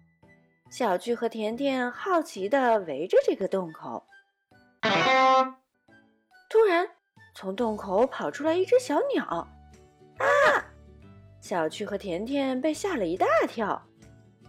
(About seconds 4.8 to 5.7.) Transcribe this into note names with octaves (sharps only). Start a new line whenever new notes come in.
A3
G3
E3
F#4
C4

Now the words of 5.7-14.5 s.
突然，从洞口跑出来一只小鸟，啊！小趣和甜甜被吓了一大跳。